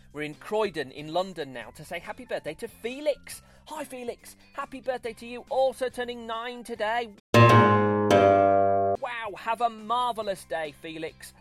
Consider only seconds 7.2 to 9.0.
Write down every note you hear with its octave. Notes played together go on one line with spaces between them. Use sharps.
A#2
G#2
G2